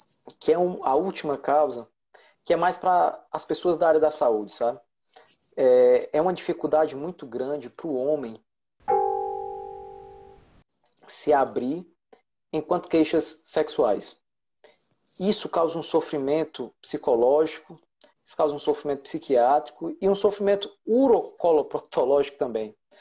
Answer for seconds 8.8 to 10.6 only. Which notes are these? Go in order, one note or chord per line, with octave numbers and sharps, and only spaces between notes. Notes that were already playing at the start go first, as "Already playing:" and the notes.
G4 A4 B4 G5 G#5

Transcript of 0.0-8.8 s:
que é um, a última causa, que é mais para as pessoas da área da saúde, sabe? É, é uma dificuldade muito grande para o homem